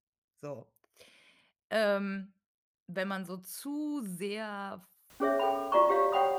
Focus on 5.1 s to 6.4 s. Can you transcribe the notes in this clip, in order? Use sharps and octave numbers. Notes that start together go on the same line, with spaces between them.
C#4 G#4 C#5 E5
A4 G5 B5
F4 F#4 D5 A#5 C#6
F4 G4 C#5 F5
C#5 F#5 G5 B5 D#6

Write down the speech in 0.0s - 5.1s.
so. Ähm, wenn man so zu sehr